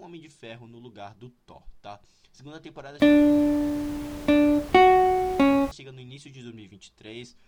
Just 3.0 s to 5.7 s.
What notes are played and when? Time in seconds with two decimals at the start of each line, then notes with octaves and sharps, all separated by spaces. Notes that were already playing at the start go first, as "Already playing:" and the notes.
3.02 D4
4.28 D4
4.75 F#4
5.40 C#4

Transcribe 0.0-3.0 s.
Homem de Ferro no lugar do Thor, tá? Segunda temporada